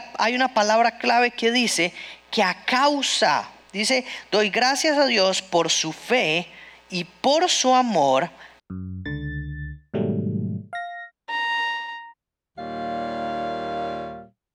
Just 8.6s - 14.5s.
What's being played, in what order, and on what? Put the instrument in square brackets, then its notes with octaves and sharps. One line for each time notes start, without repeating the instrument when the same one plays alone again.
[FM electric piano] F#2
C#2 D3 A6
G#2 B2 D#3 F#3 G3 A3
F5 A#6
[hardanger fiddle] A#5
[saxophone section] D#2 A#2 G3 C#5 F5